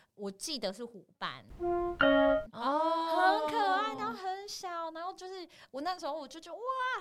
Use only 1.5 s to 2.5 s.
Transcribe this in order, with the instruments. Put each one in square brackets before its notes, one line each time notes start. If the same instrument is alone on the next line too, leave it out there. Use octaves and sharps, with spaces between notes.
[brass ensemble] F4
[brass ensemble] C#4 [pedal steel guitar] D#5 F6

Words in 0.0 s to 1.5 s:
我记得是虎斑。